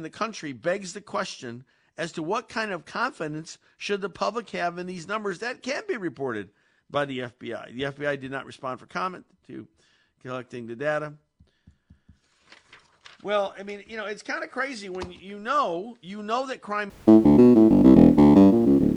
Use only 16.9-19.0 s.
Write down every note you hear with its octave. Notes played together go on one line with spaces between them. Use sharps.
A2
D2
B2
A2
G1
C2
E1
D2
G2
A#2
C#2
D1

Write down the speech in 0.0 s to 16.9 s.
the country begs the question as to what kind of confidence should the public have in these numbers that can be reported by the FBI. The FBI did not respond for comment to collecting the data. Well, I mean, you know, it's kind of crazy when you know you know that crime